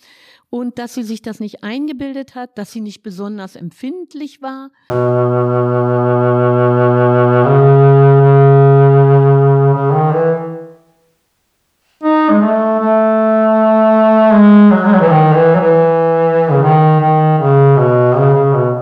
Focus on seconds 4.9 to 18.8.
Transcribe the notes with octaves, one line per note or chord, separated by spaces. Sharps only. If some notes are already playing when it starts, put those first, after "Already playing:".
Already playing: B2
C#3
C#3
C#3
D#3
E3
D#4
G#3
A3
A3
G#3
F#3
G#3
F#3
E3
D#3
E3
F#3
E3
C#3
D#3
D#3
C#3
B2
C#3
C#3
B2